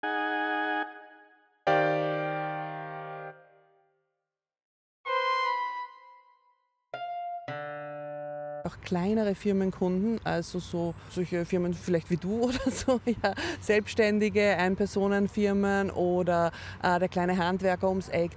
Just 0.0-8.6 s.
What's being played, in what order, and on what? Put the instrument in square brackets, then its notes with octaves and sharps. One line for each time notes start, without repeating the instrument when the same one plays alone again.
[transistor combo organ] D#4 G#4 F#5 G#5
[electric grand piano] D#3 G4 C5 D5 F5 G5
[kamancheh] B4 C5 [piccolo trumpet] C6
[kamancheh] B5
[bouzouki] F5
D3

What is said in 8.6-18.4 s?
auch kleinere Firmenkunden, also so solche Firmen vielleicht wie du oder so, ja, selbstständige Einpersonenfirmen oder äh, der kleine Handwerker ums Eck,